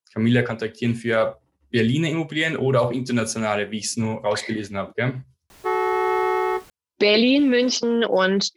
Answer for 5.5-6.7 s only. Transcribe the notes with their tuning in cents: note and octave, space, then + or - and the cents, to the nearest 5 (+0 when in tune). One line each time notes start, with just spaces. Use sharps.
F#4 +10 A4 -30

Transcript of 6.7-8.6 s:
Berlin, München und